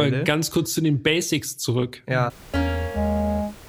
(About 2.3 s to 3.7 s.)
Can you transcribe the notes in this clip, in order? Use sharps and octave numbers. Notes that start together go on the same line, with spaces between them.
E2 A#3 C#4
D#2 G#3